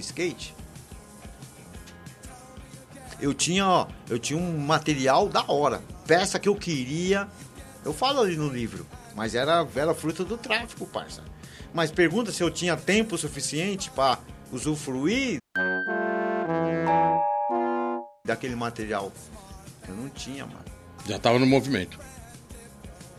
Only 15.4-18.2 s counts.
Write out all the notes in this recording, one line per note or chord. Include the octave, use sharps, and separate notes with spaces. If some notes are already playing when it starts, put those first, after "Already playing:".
F#2 G6
G3 A3 F4
F2 E3
D5 G#5 A#5
B3 F4